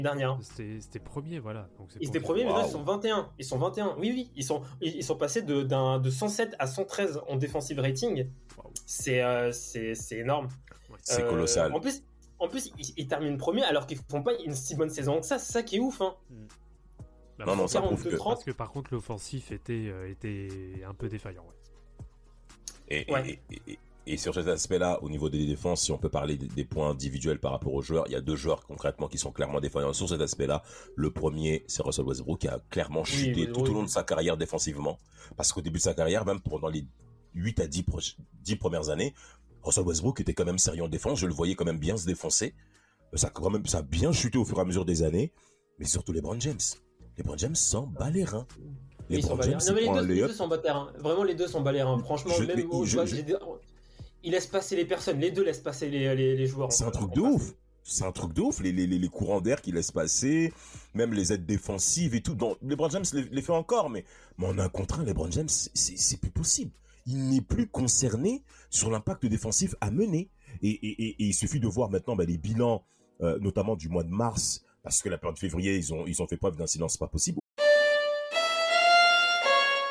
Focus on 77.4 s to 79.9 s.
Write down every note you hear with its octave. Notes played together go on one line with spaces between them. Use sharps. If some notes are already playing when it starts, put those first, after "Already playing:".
D5
E5
F5
C#5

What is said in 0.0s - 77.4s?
dernière. C'était c'était premier, voilà. Donc c'est Ils étaient premiers, mais là ils sont 21. Ils sont 21. Oui, oui, ils sont, ils, ils sont passés de, d'un, de 107 à 113 en defensive rating. C'est, euh, c'est, c'est énorme. c'est Euh, colossal. En plus, en plus ils, ils terminent premier alors qu'ils font pas une si bonne saison que ça. C'est ça qui est ouf. Hein. Bah, Non, non, ça 42, prouve que... 30. Parce que par contre, l'offensif était, euh, était un peu défaillant. ouais. Et, Ouais. et, et- et- et sur cet aspect-là, au niveau des défenses, si on peut parler des, points individuels par rapport aux joueurs, il y a deux joueurs concrètement qui sont clairement défaillants sur cet aspect-là. Le premier, c'est Russell Westbrook qui a clairement chuté tout au long de sa carrière défensivement. Parce qu'au début de sa carrière, même pendant les 8 à 10, proches- 10 premières années, Russell Westbrook était quand même sérieux en défense. Je le voyais quand même bien se défoncer. Ça a quand même, ça a bien chuté au fur et à mesure des années. Mais surtout les Brown James. Les Brown James s'en bat les reins. Les Ils sont Brown James. Non, mais les deux, les sont balérins. Vraiment, les deux sont balérins. Franchement, Je- même mais moi, je- je ils laissent passer les personnes. Les deux laissent passer les, les, les joueurs. C'est un truc de ouf. C'est un truc de ouf. Les, les, courants d'air qu'il laisse passer, même les aides défensives et tout. Dans, LeBron James les, les fait encore, mais, mais en un contre un, LeBron James, c'est, plus possible. Il n'est plus concerné sur l'impact défensif à mener. Et, et, et, et il suffit de voir maintenant bah, les bilans, euh, notamment du mois de mars, parce que la période de février, ils ont, ils ont fait preuve d'un silence pas possible.